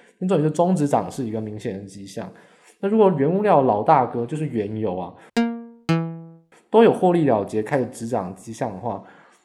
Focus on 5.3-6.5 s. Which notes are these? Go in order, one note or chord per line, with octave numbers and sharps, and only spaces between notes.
A#3
E3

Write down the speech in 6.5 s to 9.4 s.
都有获利了结开始止涨迹象的话，